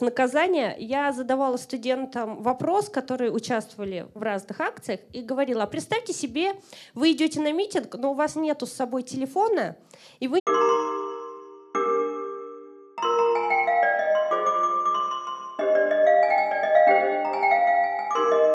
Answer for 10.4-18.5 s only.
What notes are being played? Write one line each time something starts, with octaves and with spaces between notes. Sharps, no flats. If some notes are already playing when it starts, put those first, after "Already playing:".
D#4 G4 A#4 D6
C6
A#5
C6
D4 G4 A#4 D6
A#5
F4 A#4 C6
A#5
G#5
G5
F5
D5
D#5
C6
F4 G#4 C5 D6
D6
D6
D6
C6
C6
C6
D4 G4 C5 D#5
D5
D#5
F5
G#5
G5
G#5
D5
D#5
F5
D4 G4 C5 G5
A#5
G#5
G5
F5
F5
G#5
G#5
D6
D#4 G4 A#4 C6
D#5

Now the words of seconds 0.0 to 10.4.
наказания? Я задавала студентам вопрос, которые участвовали в разных акциях, и говорила, а представьте себе, вы идете на митинг, но у вас нету с собой телефона, и вы